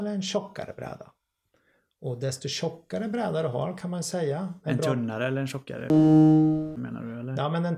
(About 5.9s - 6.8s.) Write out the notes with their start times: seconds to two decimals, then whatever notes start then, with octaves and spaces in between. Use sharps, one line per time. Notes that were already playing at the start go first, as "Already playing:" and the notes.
Already playing: D#3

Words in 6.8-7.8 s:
menar du? Eller? Ja men en